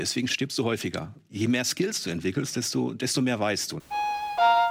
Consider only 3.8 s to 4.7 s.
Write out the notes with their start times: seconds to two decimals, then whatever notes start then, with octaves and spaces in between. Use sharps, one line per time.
3.92 G#5
4.38 F5 A#5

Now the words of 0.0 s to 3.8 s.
Deswegen stirbst du häufiger. Je mehr Skills du entwickelst, desto, desto mehr weißt du.